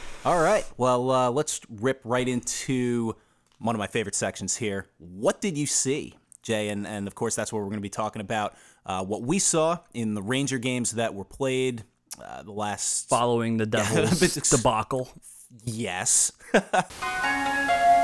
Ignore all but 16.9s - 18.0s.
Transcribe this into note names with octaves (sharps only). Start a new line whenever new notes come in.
F#4 C6 D#6
C#4 A#5 C#6
C#4
C#4 C#5 F5